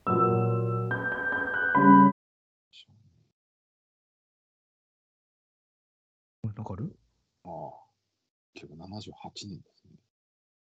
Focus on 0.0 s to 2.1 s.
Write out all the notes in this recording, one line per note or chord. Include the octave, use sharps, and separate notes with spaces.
A#2 F#3 E6
G6
G6
G6
F#6
C#3 G3 B5